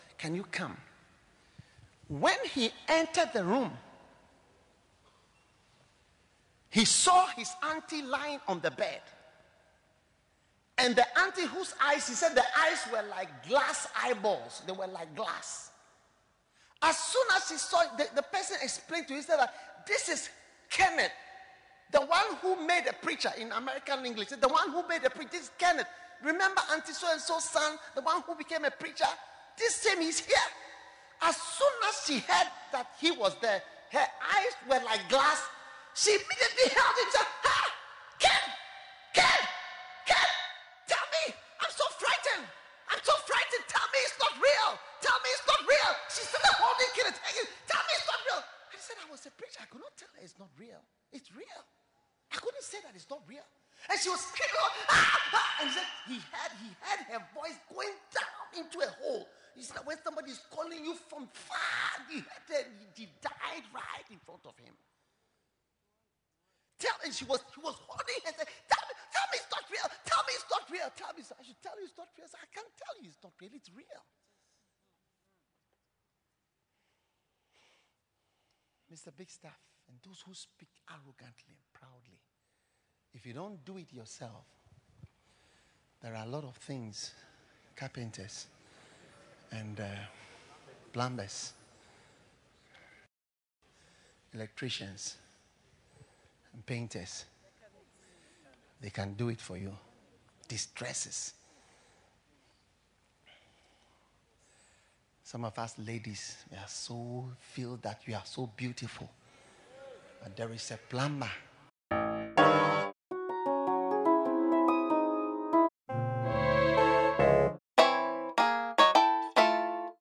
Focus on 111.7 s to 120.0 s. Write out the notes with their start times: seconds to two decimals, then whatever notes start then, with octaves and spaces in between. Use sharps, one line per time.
111.91 A1
112.37 G2 D3 D#3 B4 C#5 F5
113.11 F#4
113.29 A#5
113.46 C#4
113.67 F#3
113.91 G#4
114.05 E4
114.25 C4
114.52 E5
114.68 D#6
114.90 D#4
115.53 E4
115.89 A#2 C#3 C4
116.26 D2 E4 C5 C#5
116.77 A4
117.19 C#2 D3 F3 G#3 A4 E5
117.78 E3 C4 E4 C#5 E5
118.38 A#3 G#4
118.78 F#3 C#5 D#5
118.95 E4 A4 G5
119.36 A3 E4 F4 A4 E5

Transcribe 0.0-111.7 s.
Can you come? When he entered the room, he saw his auntie lying on the bed. And the auntie whose eyes, he said the eyes were like glass eyeballs, they were like glass. As soon as he saw the, the person explained to him, he said that this is Kenneth, the one who made a preacher in American English. The one who made a preacher. This is Kenneth. Remember Auntie So and so's son, the one who became a preacher? This same is here. As soon as she heard that he was there, her eyes were like glass. She immediately held him and! Ken! Ken! Ken! Tell me! I'm so frightened! I'm so frightened! Tell me it's not real! Tell me it's not real! She started holding Kenneth. Tell me it's not real! I said, I was a preacher. I could not tell her it's not real. It's real. I couldn't say that it's not real. And she was screaming, ah, ah, and he said he had he had her voice going down into a hole. He said when somebody is calling you from far, he had he died right in front of him. Tell and she was she was holding her said, Tell me, tell me it's not real. Tell me it's not real. Tell me I should tell you it's not real. I, said, I can't tell you it's not real. It's real. Mr. Big Stuff and those who speak arrogantly and proudly if you don't do it yourself, there are a lot of things carpenters and uh, plumbers, electricians, and painters. They can do it for you. Distresses. Some of us ladies, we are so feel that we are so beautiful. But there is a plumber